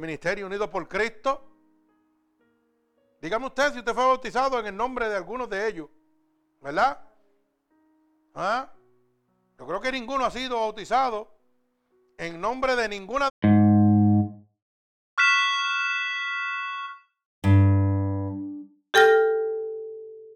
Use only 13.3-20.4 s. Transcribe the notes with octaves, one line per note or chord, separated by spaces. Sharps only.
G#2
C#6 F6 F#6 B6 E7
G2
G4 A4 G5 F6 A#6